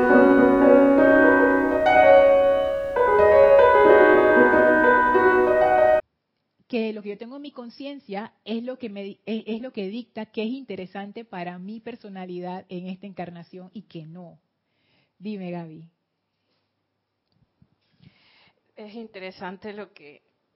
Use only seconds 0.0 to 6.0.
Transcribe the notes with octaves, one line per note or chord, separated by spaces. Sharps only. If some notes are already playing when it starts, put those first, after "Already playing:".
Already playing: B3 F#4
C#4
B3
B3
C#4
D#4
F#4
B4
B4
D#5
F#5
D#5
C#5
B4
G#4
D#5
C#5
C#5
B4
G#4
D#4
F#4
D#4
B3
D#4
B4
F#4
D#5
F#5
D#5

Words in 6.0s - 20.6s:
Que lo que yo tengo en mi conciencia es lo que me es, lo que dicta qué es interesante para mi personalidad en esta encarnación y que no. Dime, Gaby. Es interesante lo que